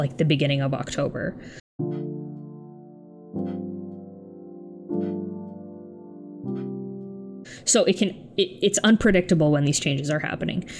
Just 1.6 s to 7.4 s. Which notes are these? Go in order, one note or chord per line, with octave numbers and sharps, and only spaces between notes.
D3 F3 A3 F4
G2 F3 C4 F4
G2 F3 A3 D4 F4
C3 G3 F4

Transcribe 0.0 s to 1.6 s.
like the beginning of October.